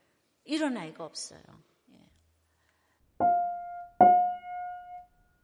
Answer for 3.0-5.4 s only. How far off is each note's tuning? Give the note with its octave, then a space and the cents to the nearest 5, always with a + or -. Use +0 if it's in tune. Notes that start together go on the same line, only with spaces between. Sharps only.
F5 +10
F5 +45